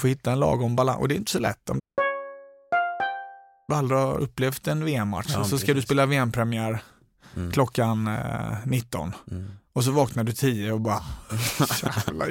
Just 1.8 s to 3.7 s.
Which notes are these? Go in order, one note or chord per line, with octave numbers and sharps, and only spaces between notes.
C#5
F5
G5